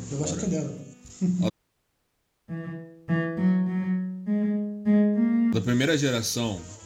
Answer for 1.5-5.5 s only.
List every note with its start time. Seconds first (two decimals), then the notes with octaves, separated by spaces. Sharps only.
2.49 E3
3.08 E3
3.37 F#3
3.67 F#3
4.27 G#3
4.86 G#3
5.15 A#3